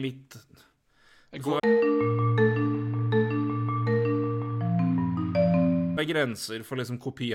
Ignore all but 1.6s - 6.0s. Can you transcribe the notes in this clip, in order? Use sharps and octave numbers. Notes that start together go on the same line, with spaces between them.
A3 A#4
D4
A#2
A#2
A3 A4
D4
A#2
A#2
A3 A4
D4
A#2
A#2
A3 A#4
D4
A#2
A#2
F3
C4
G2
D#4
F3 D5
C4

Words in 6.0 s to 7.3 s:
være grenser for liksom kopi